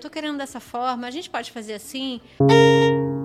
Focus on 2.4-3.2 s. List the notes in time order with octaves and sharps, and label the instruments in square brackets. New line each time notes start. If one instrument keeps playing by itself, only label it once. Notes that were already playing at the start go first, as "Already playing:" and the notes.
Already playing: [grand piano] C#3
[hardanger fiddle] A#4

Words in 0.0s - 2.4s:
tô querendo dessa forma, a gente pode fazer assim?"